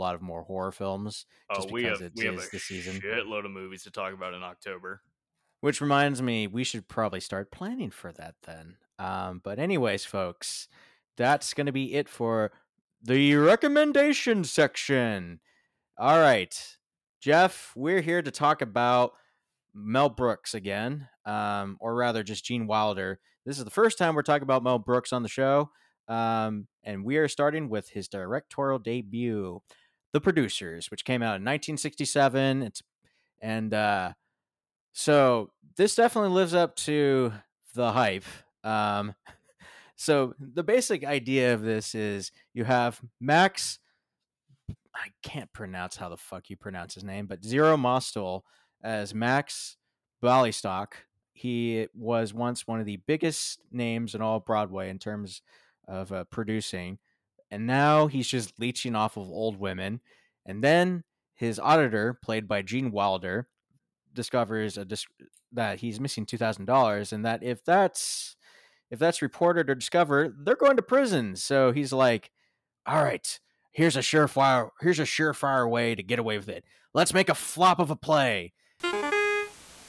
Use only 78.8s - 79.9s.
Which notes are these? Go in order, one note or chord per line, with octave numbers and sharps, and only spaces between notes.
F4
G#3
D4
G#4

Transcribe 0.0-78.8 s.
lot of more horror films. Oh, Just we because have it we have a the season. shitload of movies to talk about in October. Which reminds me, we should probably start planning for that then. Um, but anyways, folks, that's going to be it for the recommendation section. All right, Jeff, we're here to talk about Mel Brooks again, um, or rather, just Gene Wilder. This is the first time we're talking about Mel Brooks on the show, um, and we are starting with his directorial debut, The Producers, which came out in 1967. It's and uh, so this definitely lives up to the hype. Um, so the basic idea of this is you have Max. I can't pronounce how the fuck you pronounce his name, but Zero Mostel as Max Bialystock. he was once one of the biggest names in all Broadway in terms of uh, producing, and now he's just leeching off of old women. And then his auditor, played by Gene Wilder, discovers a that he's missing two thousand dollars, and that if that's if that's reported or discovered, they're going to prison. So he's like, "All right, here's a surefire here's a surefire way to get away with it. Let's make a flop of a play.